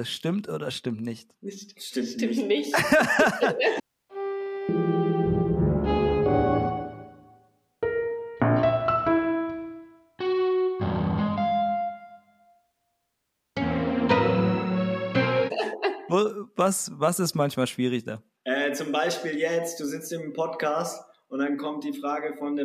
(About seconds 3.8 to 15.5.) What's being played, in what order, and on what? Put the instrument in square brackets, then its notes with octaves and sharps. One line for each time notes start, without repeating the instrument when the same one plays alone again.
[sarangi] G4
[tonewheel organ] E3 F3 G#3
[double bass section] B1 G2
G1 D2 G2
[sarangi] G#4
[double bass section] E2 A2 [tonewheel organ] D4 G4 C#5 [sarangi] F#5
[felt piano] A#4
A#1
E5
E6
E4
[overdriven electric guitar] F#4
E2 G2
G#3
F5
[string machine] E2 A#3 C4 [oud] C#4
[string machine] A2 F#3 E6 [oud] A#4 B4 D#5
[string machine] C#5
[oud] B2 C4 [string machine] A#4 G#5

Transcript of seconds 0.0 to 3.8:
Stimmt oder stimmt nicht? Stimmt, stimmt nicht.